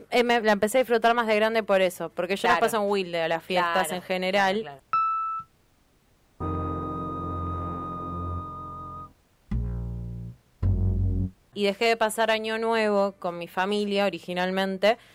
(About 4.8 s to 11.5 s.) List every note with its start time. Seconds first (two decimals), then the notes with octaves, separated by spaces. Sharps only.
4.93 E6
6.40 F1 F2 D#3 D#6
9.51 A#1
10.62 G1 F#2 G#3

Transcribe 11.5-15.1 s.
y dejé de pasar año nuevo con mi familia originalmente